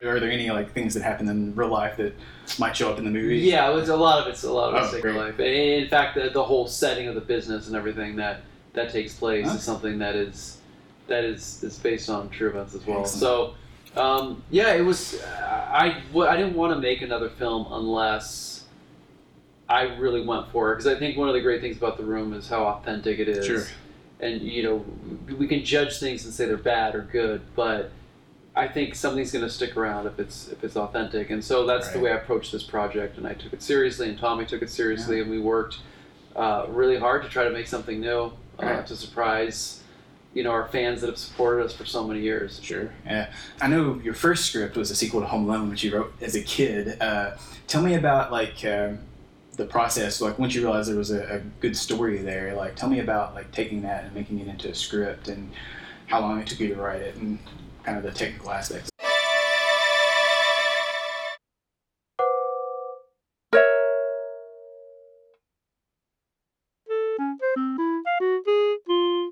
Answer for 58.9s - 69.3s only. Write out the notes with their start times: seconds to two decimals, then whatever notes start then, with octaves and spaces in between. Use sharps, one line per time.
59.02 D5 E5 B5 C#6 D6 A6
62.19 B4 C5 F#5 D6
63.53 A#4 C#5 E5
66.89 A4
67.18 C#4
67.42 C5
67.56 C4
67.78 E4
68.06 F5
68.20 F#4
68.47 G#4
68.89 F4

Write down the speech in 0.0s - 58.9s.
Are there any like things that happen in real life that might show up in the movie? Yeah, it was a lot of it's a lot of it's Oh, great. life. And in fact, the, the whole setting of the business and everything that that takes place Okay. is something that is that is is based on true events as well. Excellent. So, um, yeah, it was. I I I didn't want to make another film unless I really went for it because I think one of the great things about the room is how authentic it is. Sure. And you know, we can judge things and say they're bad or good, but I think something's going to stick around if it's if it's authentic, and so that's the way I approached this project, and I took it seriously, and Tommy took it seriously, and we worked uh, really hard to try to make something new uh, Right. to surprise, you know, our fans that have supported us for so many years. Sure. Yeah. I know your first script was a sequel to Home Alone, which you wrote as a kid. Uh, tell me about like um the process. Like once you realized there was a, a good story there, like tell me about like taking that and making it into a script and how long it took you to write it and kind of the technical aspects.